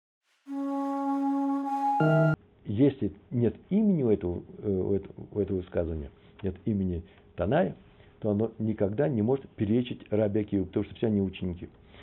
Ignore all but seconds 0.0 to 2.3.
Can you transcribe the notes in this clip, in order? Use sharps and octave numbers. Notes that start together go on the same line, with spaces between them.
C#4
G#5
D#3 E5 F6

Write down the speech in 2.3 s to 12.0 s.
если нет имени у этого, э, у этого, у высказывания, нет имени Таная, то оно никогда не может перечить Раби Акиву, потому что все они ученики.